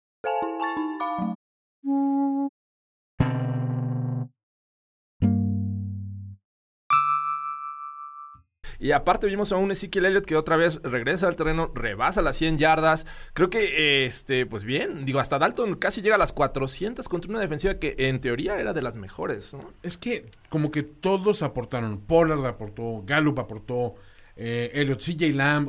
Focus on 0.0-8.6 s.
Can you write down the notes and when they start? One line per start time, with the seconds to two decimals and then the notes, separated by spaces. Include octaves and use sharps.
0.24 A4 C5 F5 G#5 A5
0.42 E4
0.60 G#5 A5 C#6 A6
0.77 D#4
1.00 F5 B5 D6
1.19 F#3 A3
1.85 C#4
3.20 B2 D3 C4
5.22 G2 G3 A#3
6.90 D6 E6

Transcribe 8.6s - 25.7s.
Y aparte vimos a un Ezekiel Elliott que otra vez regresa al terreno, rebasa las 100 yardas. Creo que, eh, este, pues bien, digo, hasta Dalton casi llega a las 400 contra una defensiva que en teoría era de las mejores, ¿no? Es que como que todos aportaron. Pollard aportó, Gallup aportó, eh, Elliot, CJ Lamb.